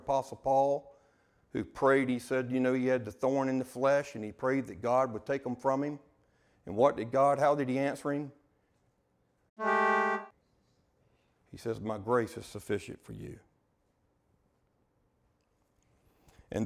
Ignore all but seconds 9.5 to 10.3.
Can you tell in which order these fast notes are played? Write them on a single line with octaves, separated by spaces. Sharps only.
A3 G#3 G4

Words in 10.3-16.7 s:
He says, My grace is sufficient for you. And